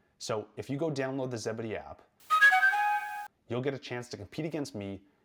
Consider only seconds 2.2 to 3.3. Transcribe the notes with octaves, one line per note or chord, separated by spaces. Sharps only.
D#6
G#6
F#5
G6
G#5